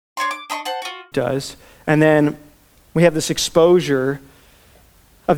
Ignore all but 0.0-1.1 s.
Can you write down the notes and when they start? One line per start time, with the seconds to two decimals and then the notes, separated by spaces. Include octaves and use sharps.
0.17 D4 C#5 D5 C6
0.31 D6
0.50 D4 D#5 B5 C#6
0.65 C5 F#5 A5
0.82 F4 F#4